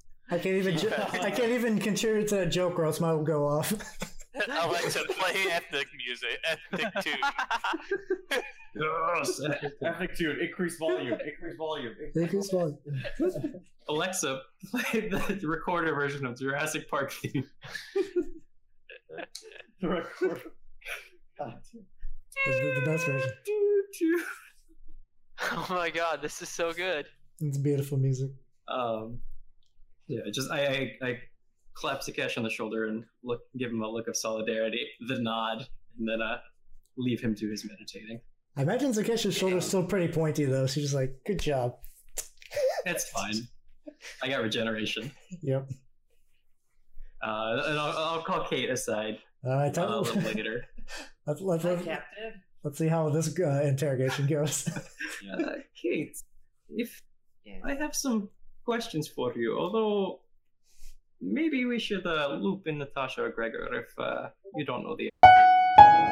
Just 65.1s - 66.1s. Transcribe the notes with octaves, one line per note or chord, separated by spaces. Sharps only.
F#5
G#5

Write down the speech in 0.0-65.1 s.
I can't even. jo- I can't even contribute to that joke, or else mine will go off. Alexa, play ethnic music, ethnic tune. Yes. Epic tune. Increase volume. Increase volume. Think it's fun. Alexa, play the recorder version of Jurassic Park theme. The record. God, dude. The, the, the best version. oh my god, this is so good. It's beautiful music. Um, yeah, just I, I I clap Takeshi on the shoulder and look, give him a look of solidarity, the nod, and then uh, leave him to his meditating. I imagine Takeshi's shoulder's still pretty pointy though. She's just like, "Good job." It's fine. I got regeneration. Yep. Uh, and I'll, I'll call Kate aside All right. uh, a Tell, little later. let's let's Hi, Captain. let's see how this uh, interrogation goes. Uh, Kate, if I have some questions for you, although maybe we should uh, loop in Natasha or Gregor if uh, you don't know the